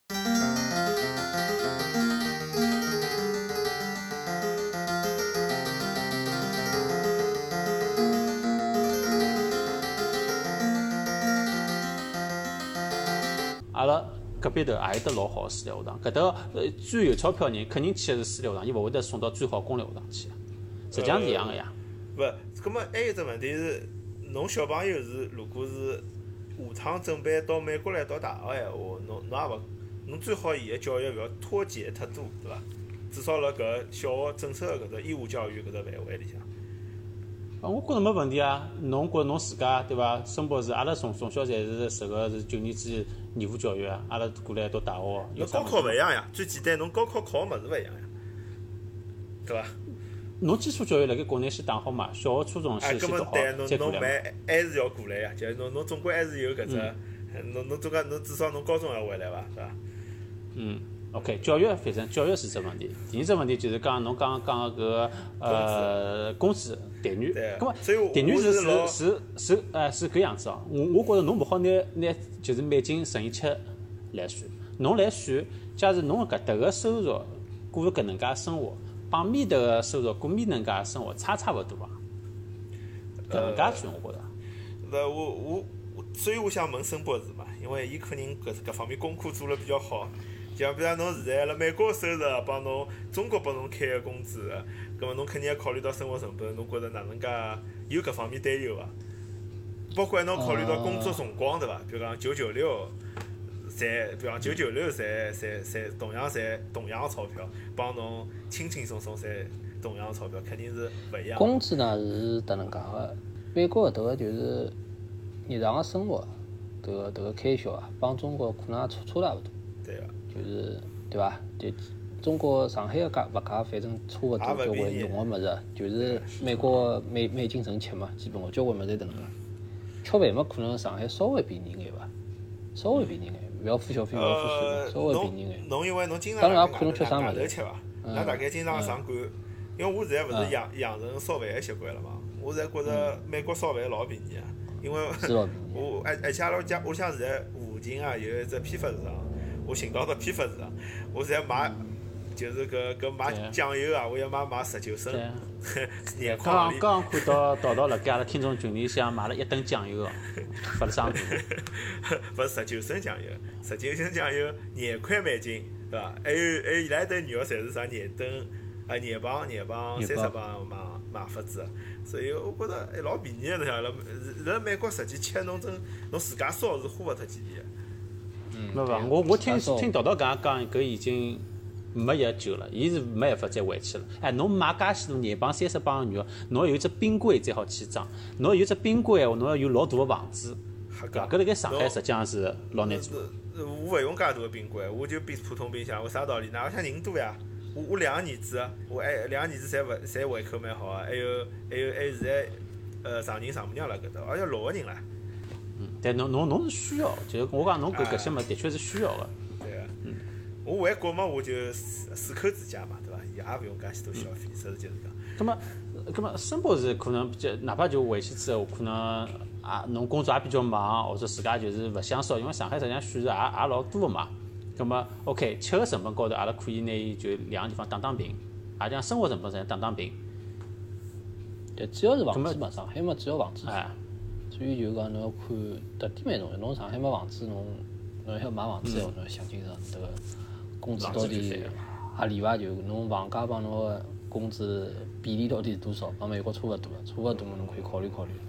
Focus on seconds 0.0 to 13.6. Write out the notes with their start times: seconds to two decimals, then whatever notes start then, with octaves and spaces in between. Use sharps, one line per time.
0.10 G3 G5
0.25 A#3
0.35 F5
0.41 C3
0.56 D4 D#5
0.71 F3
0.76 F4
0.86 G#3
0.97 C3 G4
1.17 D4 F4
1.33 F3 G4
1.48 G#3
1.59 C3 F4
1.79 D#3 G4
1.94 A#3
2.00 F4
2.10 D#4
2.21 D#3 G4
2.40 D#3
2.53 G#4
2.57 A#3 G4
2.72 D#4
2.82 A#4
2.87 D#3 G#4
3.02 D3 G4
3.11 G#4
3.18 G3
3.34 D4
3.49 D3
3.56 G#4
3.65 D3 G4
3.81 G3
3.96 D4
4.11 D3
4.27 F3
4.42 G#3
4.58 D4
4.73 F3
4.87 F3 F4
5.03 G#3 C5
5.18 D4 A#4
5.35 F3 G#4
5.49 C3 G4
5.65 D#3 G4
5.80 G3 F4
5.96 C3 G4
6.11 C3 G4
6.26 D#3 G4
6.32 F4
6.42 G3
6.53 C3 G4
6.66 A#4
6.73 D3 G#4
6.89 F3
7.04 G#3
7.19 D3
7.35 D3
7.51 F3
7.66 G#3
7.81 D3
7.97 A#2 G#4
8.13 G#3
8.28 D4
8.43 A#2
8.59 A#2
8.74 G#3
8.84 D5
8.90 D4 C5
9.03 A#2 A#4
9.12 G#4
9.20 D3 G4
9.36 G#3
9.51 C4 F4
9.67 D3
9.82 D3 G4
9.98 G#3 F4
10.13 C4 G4
10.28 D3 A#4
10.45 F3
10.60 A#3
10.75 D4
10.91 F3
11.06 F3 A#4
11.22 A#3
11.27 A#4
11.36 D4
11.46 G4
11.52 F3
11.68 F3 G4
11.82 C4
11.98 D#4
12.14 F3
12.30 F3
12.45 C4
12.60 D#4
12.75 F3
12.91 D3 F4
13.06 F3 G4
13.22 C4 G4
13.38 D3 G4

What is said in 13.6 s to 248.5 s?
阿拉隔壁头也有得老好个私立学堂，搿搭呃最有钞票人肯定去个是私立学堂，伊勿会得送到最好公立学堂去个，实际上是一样个呀。勿，葛么还有只问题是，侬小朋友是如果是下趟准备到美国来读大学闲话，侬侬也勿，侬最好伊个教育勿要脱节太多，对伐？至少辣搿小学正式个搿只义务教育搿只范围里向。啊，我觉着没问题啊。侬觉着侬自家对伐？申博士，阿拉从从小侪是受个是九年制义务教育啊。阿拉过来读大学，有侬高考？勿一样呀，最简单，侬高考考个物事勿一样呀，对伐？侬基础教育辣盖国内先打好嘛，小学、初中哎，先先读好再过来还是要过来呀，就是侬侬总归还是有搿只，侬侬总归侬至少侬高中要回来伐，是伐？嗯，OK，教育反正教育是只问题。第二只问题就是讲侬刚刚讲个搿个呃工资待遇，对咁么待遇是是是是是呃是搿样子哦。我我觉着侬勿好拿拿就是美金乘以七来算，侬来算，假如侬搿搭个收入过搿能介生活，帮面头个收入过面能介生活差差勿多啊。搿能介算，我觉着。勿，我我我，所以我想问申博士嘛，因为伊肯定搿搿方面功课做了比较好。就像比如讲侬现在辣美国收入帮侬中国拨侬开个工资，葛末侬肯定要考虑到生活成本，侬觉着哪能介有搿方面担忧伐？包括侬考虑到工作辰光对伐？比如讲九九六，赚，比方九九六赚赚赚同样赚同样个钞票，帮侬轻轻松松赚同样个钞票，肯定是勿一样的。工资呢是迭能介个，美国搿搭个就是日常个生活，迭个迭个开销啊，帮中国可能也差差大勿多，对个。就是对伐？就中国上海个价物价反正差勿多，交关用个物事，就是美国美美金乘七嘛，基本个交关物事侪迭能介。吃饭嘛，可能上海稍微便宜眼伐，稍微便宜眼，勿要付小费，勿要付税呃嘛，稍，微便宜眼。侬侬因为侬经常当然辣也看侬吃啥物事外头吃伐？嗯。㑚大概经常上馆，因为我现在勿是养养成烧饭个习惯了嘛，我现在觉着美国烧饭老便宜啊，因为我而而且阿拉家屋里向现在附近啊有一只批发市场，我寻到只批发市场，我现在买就是搿搿买酱油啊，我要买买十九升对啊，廿块刚。刚看到道道辣盖阿拉听众群里向买了一吨酱油哦，发了伤肚。勿是十九升酱油，十九升酱油廿块美金，对伐？还有还有伊拉一堆肉侪是啥廿吨啊廿磅廿磅三十磅买买法子，所以我觉着还老便宜个，侬想辣辣美国实际吃侬真侬自家烧是花勿脱几钿个。嗯，没对伐？我我听听道道讲讲，搿已经没药救了，伊是没办法再回去了。哎，侬买介许多廿磅、三十磅个肉，侬要有只冰柜才好去装。侬要有只冰柜闲话，侬要有老大个房子，瞎对伐？讲，搿辣盖上海实际上是老难做。是我勿用介大个冰柜，我就冰普通冰箱。为啥道理呢？我想人多呀。我我两个儿子，我还两个儿子侪勿侪胃口蛮好啊，还有还有还有现在呃丈人丈母娘辣搿搭，而且六个人唻。但侬侬侬是需要，就是我讲侬搿哎搿些物事的确是需要个。对个，我回国嘛，我就四四口之家嘛，对伐？也勿用介许多消费，实事求是讲。葛么，葛么，申报是可能比较，哪怕就回去之后，可能啊，侬工作也比较忙，或者自家就是勿想烧，因为上海实际上选择也也老多个嘛。葛么，OK，吃个成本高头，阿拉可以拿伊就两个地方打打平，也讲生活成本上打打平，对，主要是房子嘛，上海嘛主要房子。哎，所以就讲侬要看特点蛮重要，侬上海没房子，侬侬要买房子闲话，侬要想清爽迭个工资到底合理伐？就侬房价帮侬个工资比例到底是多少？帮美国差勿多个，差勿多嘛，侬可以考虑考虑。